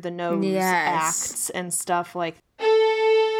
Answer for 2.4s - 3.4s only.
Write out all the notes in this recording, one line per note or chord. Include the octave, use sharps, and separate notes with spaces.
A4